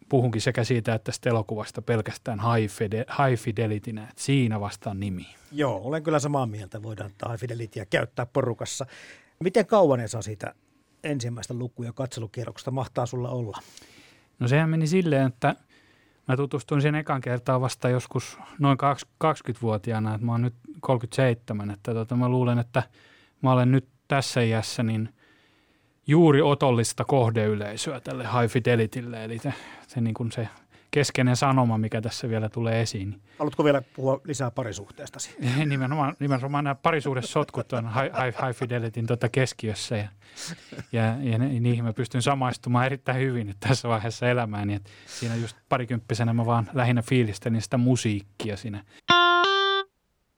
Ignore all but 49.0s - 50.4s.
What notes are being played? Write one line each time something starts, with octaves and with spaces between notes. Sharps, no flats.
F4
G4